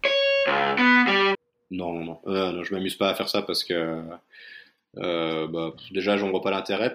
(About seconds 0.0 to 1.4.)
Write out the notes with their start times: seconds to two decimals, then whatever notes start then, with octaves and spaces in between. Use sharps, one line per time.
0.05 C#5
0.47 C#2
0.78 B3
1.07 G3